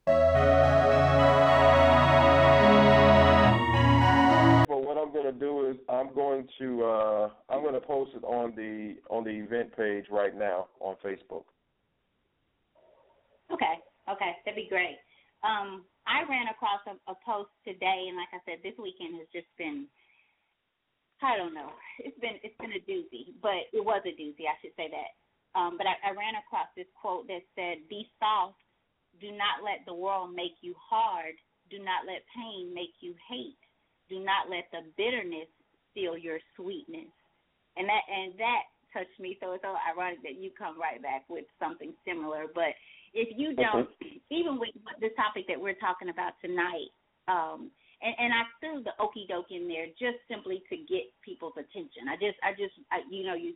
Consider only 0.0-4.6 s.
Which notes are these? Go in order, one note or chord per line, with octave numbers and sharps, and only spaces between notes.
E2 C#5 E5
C#3 D#5 F#5
E2 E5 G#5
C#3 C#6 E6
E2 B5 D#6
C#3 A#5 C#6
E2 B5 D#6
E2
E2
G#3 C#6 E6
E2 C#6 E6
E2 B5 D#6
A#2 A#5 C#6
C#4 G#5 B5
A#2 F#5 A#5
E4 D#5 F#5